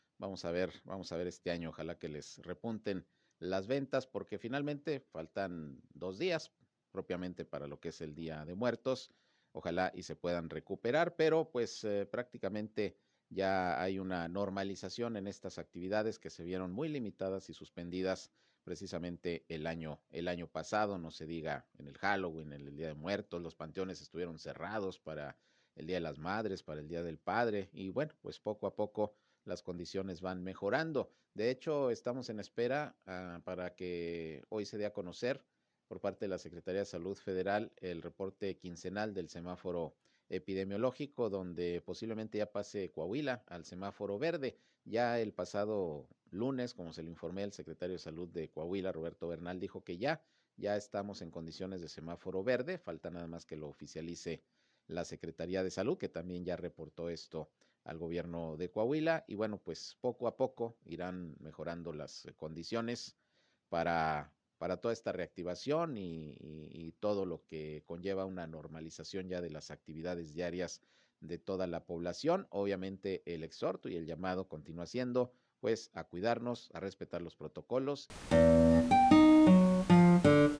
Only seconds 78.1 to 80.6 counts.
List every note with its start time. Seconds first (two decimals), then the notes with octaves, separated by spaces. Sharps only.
78.31 E2
78.91 G5
79.11 D#4
79.47 F#3
79.90 F3
80.24 D3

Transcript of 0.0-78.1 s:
Vamos a ver, vamos a ver este año, ojalá que les repunten las ventas, porque finalmente faltan dos días propiamente para lo que es el Día de Muertos. Ojalá y se puedan recuperar, pero pues eh, prácticamente ya hay una normalización en estas actividades que se vieron muy limitadas y suspendidas precisamente el año, el año pasado, no se diga en el Halloween, en el Día de Muertos, los panteones estuvieron cerrados para el Día de las Madres, para el Día del Padre, y bueno, pues poco a poco las condiciones van mejorando. De hecho, estamos en espera uh, para que hoy se dé a conocer por parte de la Secretaría de Salud Federal el reporte quincenal del semáforo epidemiológico, donde posiblemente ya pase Coahuila al semáforo verde. Ya el pasado lunes, como se le informé al secretario de Salud de Coahuila, Roberto Bernal, dijo que ya, ya estamos en condiciones de semáforo verde, falta nada más que lo oficialice la Secretaría de Salud, que también ya reportó esto al gobierno de Coahuila, y bueno, pues poco a poco irán mejorando las condiciones para para toda esta reactivación y, todo lo que conlleva una normalización ya de las actividades diarias de toda la población. Obviamente el exhorto y el llamado continúa siendo pues a cuidarnos, a respetar los protocolos